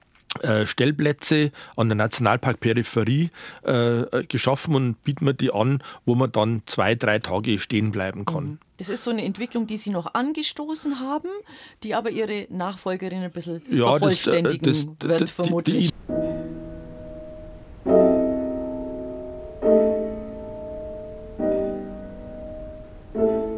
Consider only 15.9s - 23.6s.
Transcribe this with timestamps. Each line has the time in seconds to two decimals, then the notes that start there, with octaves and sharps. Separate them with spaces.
16.09 E3 B3 D#4
17.85 F#3 C4 E4 A4 D#5
19.62 A3 D#4 A4 D#5
21.39 G3 B3 D#4
23.15 A3 E4 A4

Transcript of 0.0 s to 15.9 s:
äh, Stellplätze an der Nationalparkperipherie geschaffen und bieten wir die an, wo man dann zwei, drei Tage stehen bleiben kann. Mhm. Das ist so eine Entwicklung, die Sie noch angestoßen haben, die aber Ihre Nachfolgerin ein bisschen ja, vervollständigen das, das, wird, das, vermutlich.